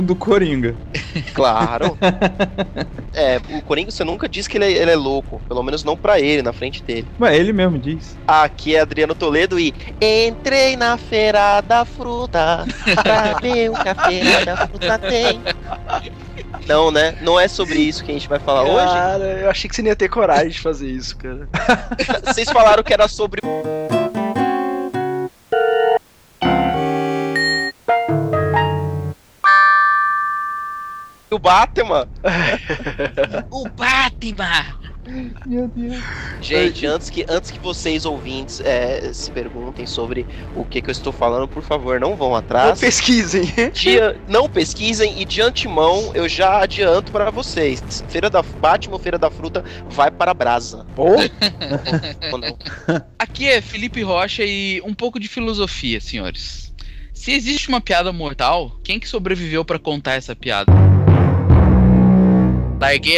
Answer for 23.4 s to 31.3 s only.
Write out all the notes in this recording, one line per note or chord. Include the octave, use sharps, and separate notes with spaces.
D#3 C4
D#3
D2 D3 F4 G4 E5
G3 A3
C4 C#4 F4 F#4 C#5
C#3 F#4
A4 A#4 F5 F#5
C#2 F3 C4 F#5
D#3 C#4 G4
A#6
A#4 F5
A2 D3 D#3 E4
F#2 D#5 G#6
G#5 A#5
D6 G6 A6